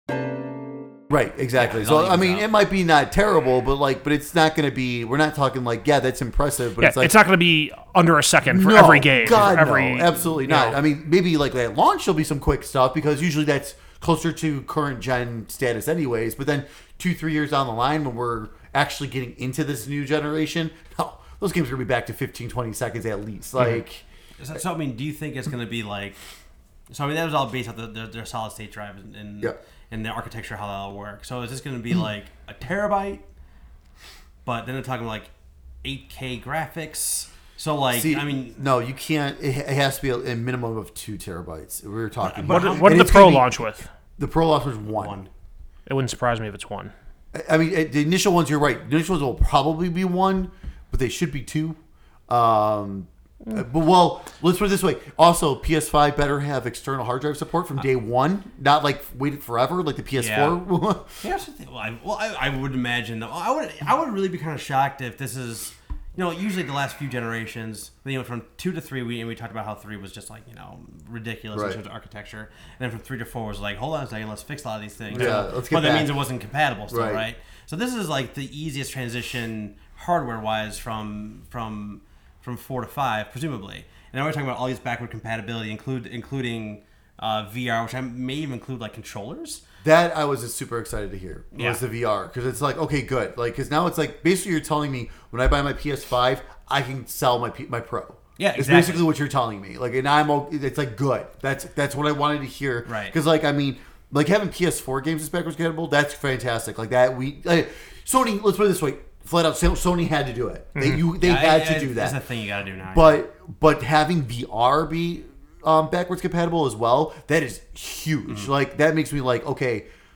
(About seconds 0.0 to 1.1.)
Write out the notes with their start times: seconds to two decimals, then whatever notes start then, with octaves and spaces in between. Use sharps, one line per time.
0.09 C3 A3 A#3 C#4 B4 D5 A5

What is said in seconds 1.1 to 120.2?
right, exactly. Yeah, so I mean, evens it might be not terrible, but like, but it's not going to be. We're not talking like, yeah, that's impressive, but Yeah, it's like it's not gonna be under a second for No, every game. God, for every, no, absolutely you not. know. I mean, maybe like at launch there'll be some quick stuff because usually that's closer to current gen status, anyways. But then two, three years down the line, when we're actually getting into this new generation, no, those games are gonna be back to 15, 20 seconds at least. Mm-hmm. Like, so, so I mean, do you think it's going to be like? So I mean, that was all based on the, their, their solid state drive and and, Yep. and the architecture how that'll work. So is this going to be like a terabyte? But then they're talking like 8K graphics. So like, See, I mean, no, you can't. It, it has to be a, a minimum of two terabytes. We were talking. But What, about. how- what did the Pro be- launch with? The Pro launch was one. one. It wouldn't surprise me if it's one. I mean, the initial ones. You're right. The initial ones will probably be one, but they should be two. Um, uh, but well, let's put it this way. Also, PS5 better have external hard drive support from day one, not like wait forever like the PS4. Here's the thing. Well, I, well, I, I would imagine though. I would I would really be kind of shocked if this is. You know, usually the last few generations, you know, from two to three, we and we talked about how three was just like you know ridiculous Right. in terms of architecture, and then from three to four was like, hold on a second, let's fix a lot of these things. Yeah, So- let's get But that back. means it wasn't compatible still, Right. right? So this is like the easiest transition hardware wise from from from four to five, presumably. And now we're talking about all these backward compatibility, include including uh, VR, which I may even include like controllers. That I was just super excited to hear Yeah. was the VR because it's like okay, good. Like because now it's like basically you're telling me when I buy my PS5, I can sell my P- my Pro. Yeah, it's basically what you're telling me. Like, and I'm it's like good. That's that's what I wanted to hear. Right. Because like I mean, like having PS4 games is backwards compatible. That's fantastic. Like that we like, Sony. Let's put it this way: flat out, Sony had to do it. They mm-hmm. you they Yeah, had I- to do that. That's the thing you got to do now. But but having VR be um, backwards compatible as well, that is huge. Mm-hmm. Like that makes me like, okay,